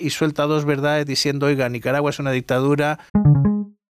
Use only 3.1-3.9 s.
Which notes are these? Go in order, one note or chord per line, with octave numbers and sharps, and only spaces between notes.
G#3
D3
C#3
G#3